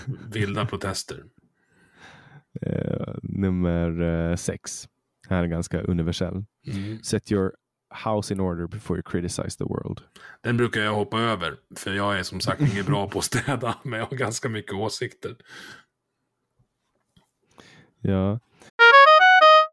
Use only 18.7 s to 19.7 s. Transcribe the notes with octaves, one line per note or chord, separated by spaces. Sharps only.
A#4
C#5
D#5
F#5
D#5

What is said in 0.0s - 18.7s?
vilda protester. Uh, nummer uh, sex här är ganska universell. Mm. Set your house in order before you criticize the world. Den brukar jag hoppa över. För jag är som sagt inte bra på att städa. Men jag har ganska mycket åsikter. Ja.